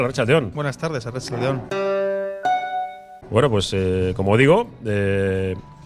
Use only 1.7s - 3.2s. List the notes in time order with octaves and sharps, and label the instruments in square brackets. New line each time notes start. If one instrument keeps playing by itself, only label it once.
[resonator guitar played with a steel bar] G3
F#5